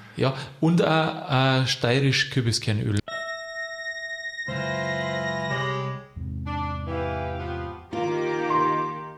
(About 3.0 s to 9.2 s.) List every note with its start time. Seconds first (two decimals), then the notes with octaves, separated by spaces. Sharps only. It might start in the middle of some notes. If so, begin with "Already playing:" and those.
3.08 E5 A#6
4.48 C#2 F#2 E3 E4 F4 C5
5.50 C2 G#3 G4 C#5 B5
6.16 E2 G#2 C3
6.46 D4
6.87 E3 G4 F5
7.38 F3 B3
7.93 D#3 A#3 F4 G4 D6
8.50 C6